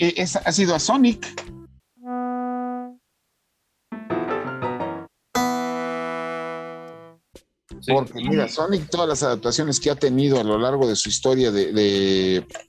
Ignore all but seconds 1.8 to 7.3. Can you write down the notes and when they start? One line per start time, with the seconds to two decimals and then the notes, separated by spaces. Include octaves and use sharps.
1.99 B3
3.92 A3
4.10 B1 B2 E3 F3 E4
4.28 G#1 G4 A4
4.44 C3 F6
4.62 B2 B4 A#5
4.80 F#2 E3 C#4 D#5 A#5
5.35 E3 B3